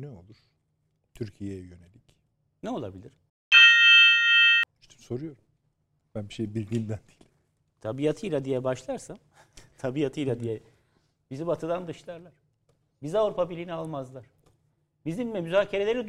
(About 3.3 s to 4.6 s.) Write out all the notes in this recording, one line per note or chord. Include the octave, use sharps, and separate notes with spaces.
F6 G6 A#6 D#7 E7 G7